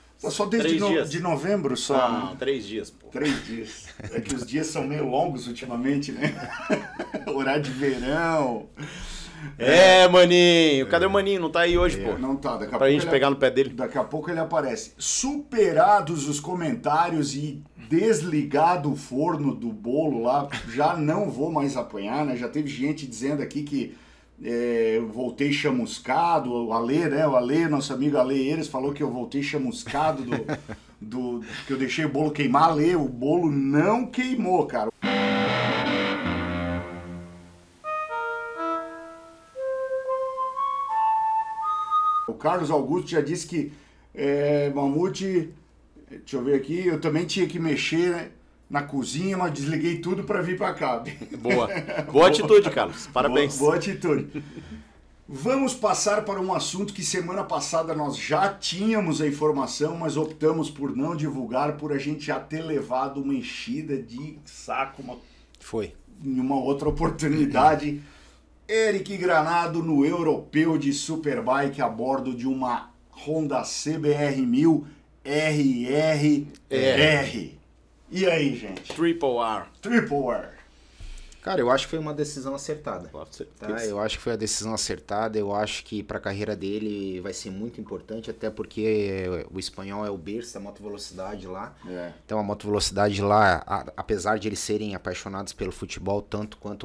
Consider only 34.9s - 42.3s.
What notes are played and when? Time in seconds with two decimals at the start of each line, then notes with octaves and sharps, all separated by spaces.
35.04 G#3 C4 B4 D5 G5
35.46 B2 A4 C#5 D#5 F#5 G#5
35.68 B3 C#4 D4 A4
35.86 B3 D4
36.25 F2
37.85 D#5
38.11 A#4
38.57 E4
39.56 C5
40.08 C6
40.55 C#6
40.89 A5
41.63 D#6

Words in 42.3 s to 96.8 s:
O Carlos Augusto já disse que é, Mamute, deixa eu ver aqui, eu também tinha que mexer né, na cozinha, mas desliguei tudo para vir para cá. Boa. Boa atitude, Carlos. Parabéns. Boa, boa atitude. Vamos passar para um assunto que semana passada nós já tínhamos a informação, mas optamos por não divulgar, por a gente já ter levado uma enchida de saco uma- Foi. em uma outra oportunidade. Eric Granado no Europeu de Superbike a bordo de uma Honda CBR 1000 RRR. E aí, gente? Triple R. Triple R. Cara, eu acho que foi uma decisão acertada. Tá, eu acho que foi a decisão acertada. Eu acho que para a carreira dele vai ser muito importante, até porque o espanhol é o berço da moto velocidade lá. É. Então a moto velocidade lá, a- apesar de eles serem apaixonados pelo futebol tanto quanto